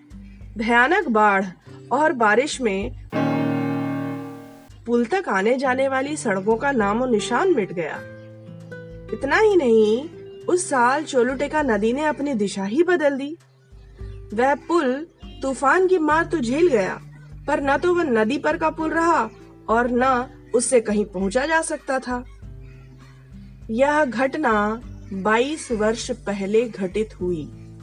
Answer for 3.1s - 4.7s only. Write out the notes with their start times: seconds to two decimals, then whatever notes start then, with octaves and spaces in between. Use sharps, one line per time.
3.12 A#2 D#3 C#4